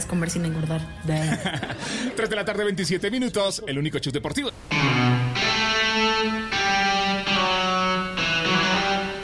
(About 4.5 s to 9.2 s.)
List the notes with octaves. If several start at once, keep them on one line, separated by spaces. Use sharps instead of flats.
D3
C#3
B2
G3
A3
G3
G3
F#3
E3
F#3
E3
F#3
G3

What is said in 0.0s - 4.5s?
es comer sin engordar. 3 de la tarde, 27 minutos, el único chute deportivo